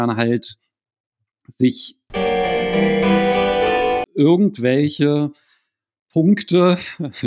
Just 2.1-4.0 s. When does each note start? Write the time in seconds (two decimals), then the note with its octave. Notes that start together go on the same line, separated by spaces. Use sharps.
2.14 F#3 A#3 D4 G4
2.44 F3 A#3 D4
2.73 E3 G3 A#3
3.02 G3 B3 E4 G4 B4
3.32 B3 D4 G4 B4
3.62 B3 D4 F4 A4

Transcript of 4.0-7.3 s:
irgendwelche Punkte